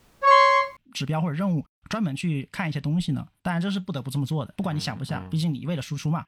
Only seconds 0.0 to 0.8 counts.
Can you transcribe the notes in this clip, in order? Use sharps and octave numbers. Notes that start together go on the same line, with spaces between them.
C#5 C6 C#6